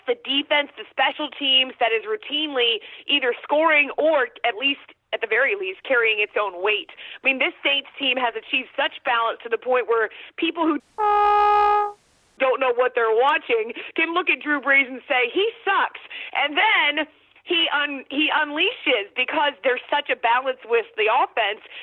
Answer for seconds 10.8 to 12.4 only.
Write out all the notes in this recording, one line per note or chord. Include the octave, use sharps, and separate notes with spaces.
G#4